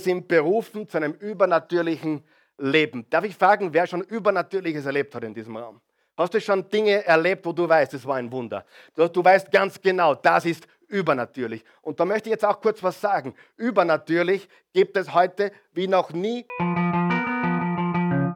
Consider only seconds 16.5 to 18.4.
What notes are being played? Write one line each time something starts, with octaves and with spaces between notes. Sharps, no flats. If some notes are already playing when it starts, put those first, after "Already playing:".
Already playing: B4
F3
F3
F3
B3 A#4
B3
F3
F3
F3
F3
C#3